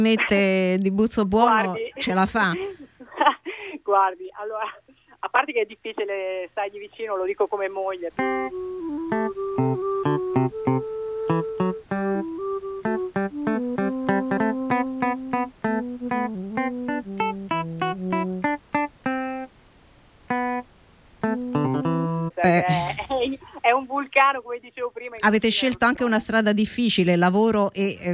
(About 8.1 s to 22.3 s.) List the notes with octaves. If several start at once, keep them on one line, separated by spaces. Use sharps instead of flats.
C4 G4
F#4
E4
D4
E4
A3 G4
G4
C3 A4
F#4
G4
D3 F#4
C3
A4
C3
E3
F#3
G3 G4
E4
G4
G4
A3 F#4
G3
D4
A3
B3
G3 C4
G3
G3
A3
B3
B3
B3
A3 B3
B3
A3 B3
F#3
G3
A3
B3 C4
D4
G3
A4
E3 E4
F#4
G3
F#3
E4
D4
D4
C4
B3
A3 B3
D3
C3
D3 C4
E3
E4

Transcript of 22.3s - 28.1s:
perché eh. è, un vulcano, come dicevo prima. Avete scelto anche una strada difficile, lavoro e